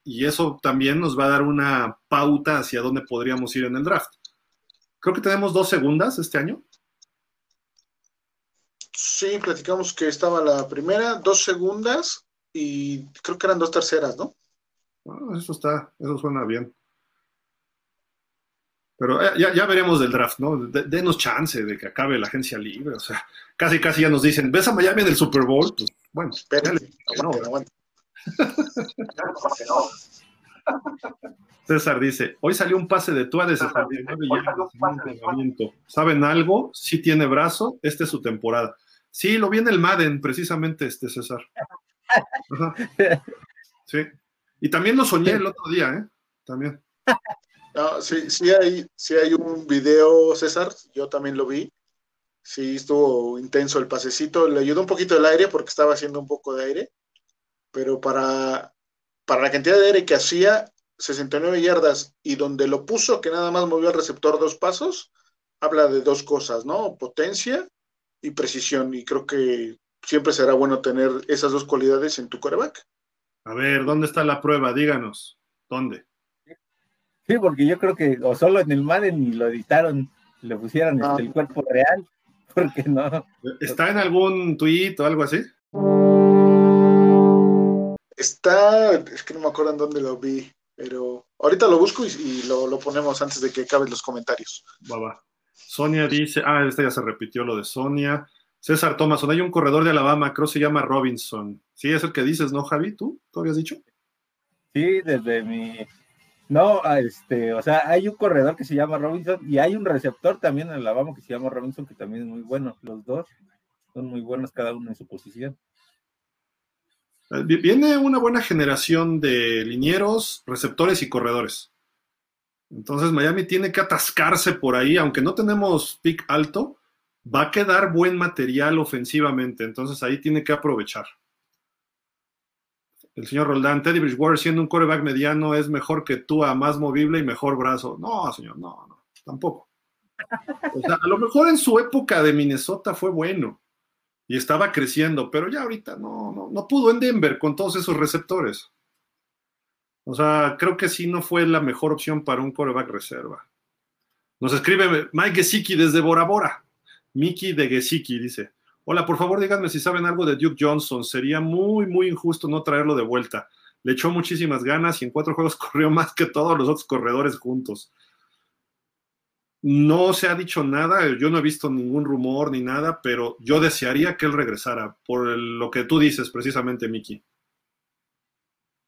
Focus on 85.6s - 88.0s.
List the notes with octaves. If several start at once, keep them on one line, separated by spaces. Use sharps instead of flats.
D3 G3